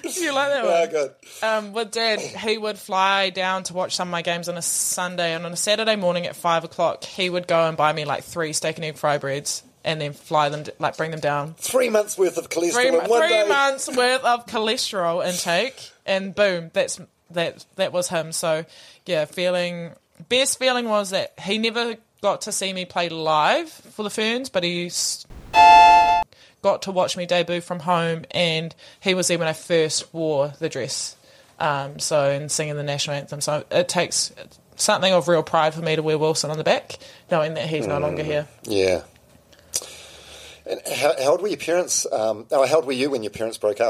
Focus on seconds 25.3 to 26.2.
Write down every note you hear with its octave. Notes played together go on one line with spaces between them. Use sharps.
F5 A5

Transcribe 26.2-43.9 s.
got to watch me debut from home, and he was there when I first wore the dress. Um, so and singing the national anthem. So it takes something of real pride for me to wear Wilson on the back, knowing that he's no longer Mm. here. Yeah. And how, how old were your parents? Um, oh, how old were you when your parents broke up?